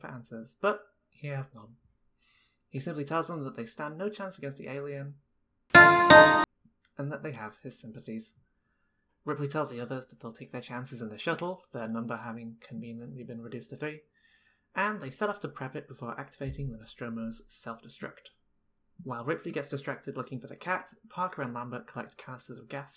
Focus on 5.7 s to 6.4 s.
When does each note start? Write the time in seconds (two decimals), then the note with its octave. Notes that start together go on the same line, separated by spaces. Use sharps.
5.75 F4
6.10 D#4